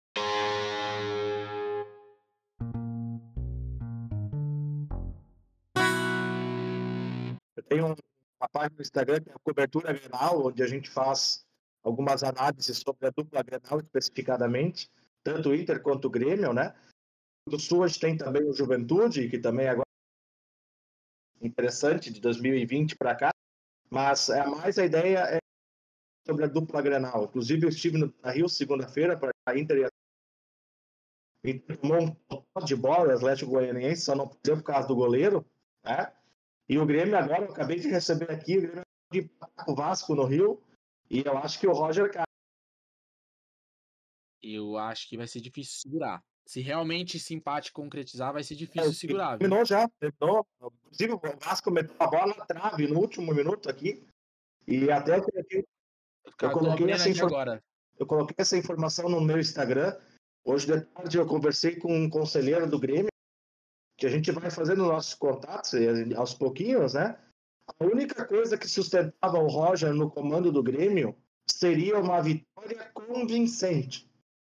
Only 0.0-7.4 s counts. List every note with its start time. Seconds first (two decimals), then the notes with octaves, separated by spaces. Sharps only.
0.17 G#4 C5
2.61 A#2
2.74 A#2
3.37 B1
3.81 A#2
4.11 G#2
4.33 D3
4.91 F1
5.76 B2 F#3 E4 F#4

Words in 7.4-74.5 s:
Eu tenho uma página no Instagram que é a Cobertura Grenal, onde a gente faz algumas análises sobre a dupla Grenal especificadamente, tanto o Inter quanto o Grêmio, né? do Sul a gente tem também o Juventude, que também agora é interessante, de 2020 para cá, mas é mais a ideia é sobre a dupla Grenal. Inclusive eu estive na Rio segunda-feira para a Inter e a Inter tomou um de bola, o Atlético Goianiense só não perdeu por causa do goleiro, né? E o Grêmio agora, eu acabei de receber aqui, o Grêmio de o Vasco no Rio, e eu acho que o Roger eu acho que vai ser difícil segurar. Se realmente esse empate concretizar, vai ser é, difícil é, segurar. Terminou já, terminou. Inclusive, o Vasco meteu a bola na trave no último minuto aqui. E até eu coloquei, eu coloquei essa agora. Eu coloquei essa informação no meu Instagram. Hoje de tarde eu conversei com um conselheiro do Grêmio, que a gente vai fazendo nossos contatos aos pouquinhos, né? A única coisa que sustentava o Roger no comando do Grêmio seria uma vitória convincente.